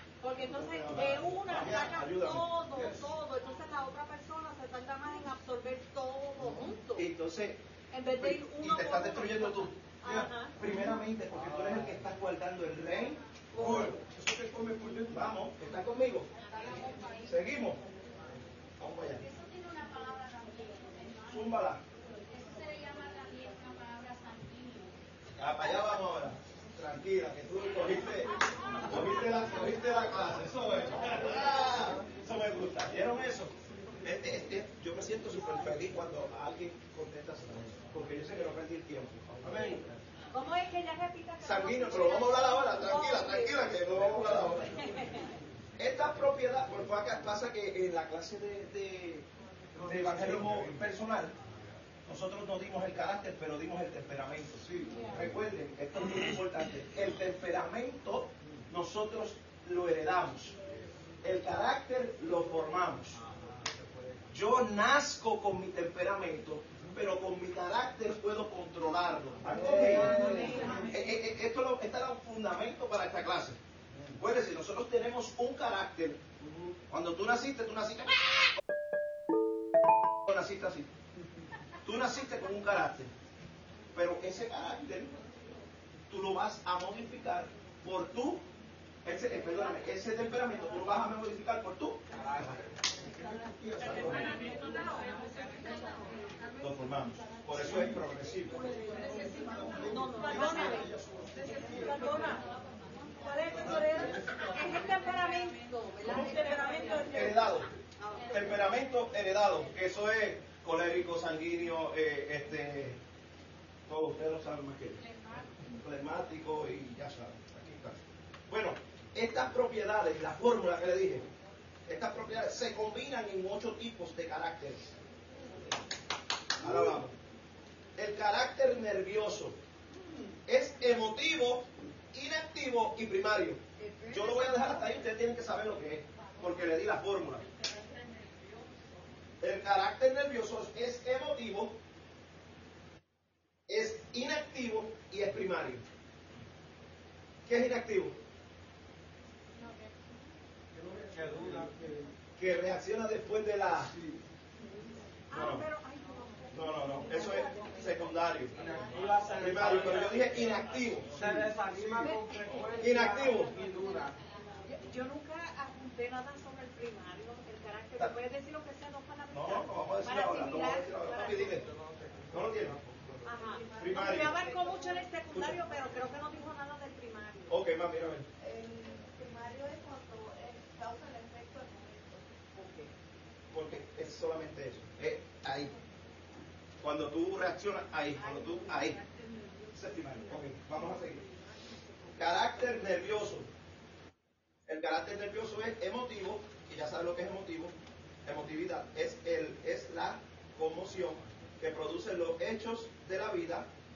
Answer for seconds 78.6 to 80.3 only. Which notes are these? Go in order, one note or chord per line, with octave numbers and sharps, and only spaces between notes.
D5
D5
E4 A4
E5
B5
A5
B5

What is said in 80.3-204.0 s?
o naciste así. Tú naciste con un carácter. Pero ese carácter tú lo vas a modificar por tu, ese, eh, perdóname, ese temperamento tú lo vas a modificar por tu Lo formamos. Por eso es progresivo. No, no, perdóname. Perdona. ¿Cuál es el temperamento? Heredado. Temperamento heredado. Que eso es colérico, sanguíneo, eh, este, todos ustedes lo saben más que yo. Flemático y ya saben. Aquí está. Bueno, estas propiedades, la fórmula que le dije, estas propiedades se combinan en ocho tipos de caracteres. Ahora vamos. El carácter nervioso es emotivo, inactivo y primario. Yo lo voy a dejar hasta ahí, ustedes tienen que saber lo que es, porque le di la fórmula. El carácter nervioso es emotivo, es inactivo y es primario. ¿Qué es inactivo? Que duda. Reacciona después de la... Ah, pero, ay, no. No, no, no, eso es secundario. Primario, pero yo dije inactivo. Se desanima con frecuencia. Inactivo. Y dura. Yo, nunca apunté nada sobre el primario, el carácter. Está- ¿Me puedes decir lo que sea dos palabras? No, no, vamos a decir Para ahora, no vamos a asimilar, decir ahora. para- Papi, dile. ¿No lo tienes? Ajá. Primario. Abarcó mucho en el secundario, pero creo que no dijo nada del primario. Ok, más, mira, a ver. El primario es cuando eh, causa el efecto del momento. Porque es solamente eso. Es ahí. Cuando tú reaccionas, ahí. Cuando tú, ahí. Primario. Ok, vamos a seguir. Carácter nervioso. El carácter nervioso es emotivo, y ya sabes lo que es emotivo. Emotividad es, el, es la conmoción que producen los hechos de la vida